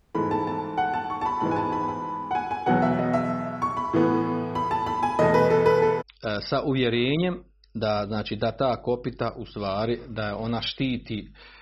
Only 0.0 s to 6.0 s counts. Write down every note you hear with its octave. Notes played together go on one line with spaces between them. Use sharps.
G#2 E3 A3 B5
A5
A5
F#5
A5
C#6
A5
B5
G#2 E3 G#3 B3 B5
G#5
A5
B5
B5
F#5
G#5
G#5
E2 B2 F#3 B3 F#5
E5
D#5
E5
C#6
B5
A2 E3 B3
B5
A5
B5
G#5
E2 B2 A3 D#5
B4
A4
B4
A4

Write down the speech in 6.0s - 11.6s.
sa uvjerenjem da znači da ta kopita u stvari da ona štiti